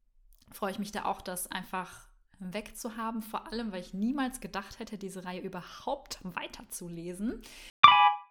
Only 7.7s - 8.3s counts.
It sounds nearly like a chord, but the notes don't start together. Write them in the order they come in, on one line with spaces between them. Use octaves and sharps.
D6 B5 G#5